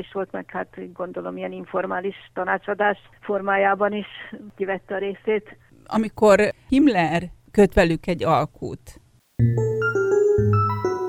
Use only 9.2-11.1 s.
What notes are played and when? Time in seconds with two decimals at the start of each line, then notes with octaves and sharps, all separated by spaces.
9.39 A#2
9.58 A4
9.82 F6
9.95 G4
10.11 G#4
10.38 G#2
10.53 E6
10.69 B5
10.85 F#4